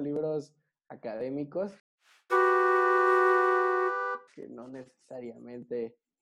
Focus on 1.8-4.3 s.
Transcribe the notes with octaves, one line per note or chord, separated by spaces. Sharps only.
F#4 G4 B4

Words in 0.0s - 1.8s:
libros académicos